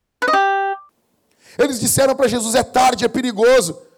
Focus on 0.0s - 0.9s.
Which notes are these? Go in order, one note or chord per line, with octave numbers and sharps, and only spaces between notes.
B4
D#5
G4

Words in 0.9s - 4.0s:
Eles disseram para Jesus: é tarde, é perigoso.